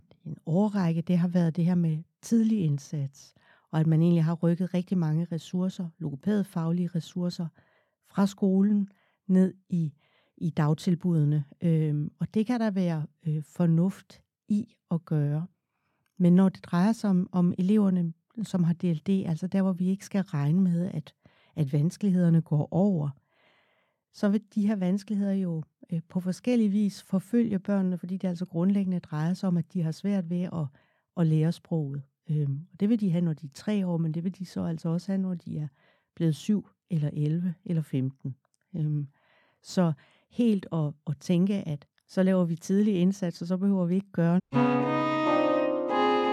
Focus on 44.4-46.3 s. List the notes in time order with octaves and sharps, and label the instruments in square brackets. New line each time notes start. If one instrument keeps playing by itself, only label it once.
[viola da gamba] C#3 B3 C#4
[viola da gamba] D#4 [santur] B4
[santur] C4 D4 F4
[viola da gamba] C4 G#4 [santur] B4 G#5 C6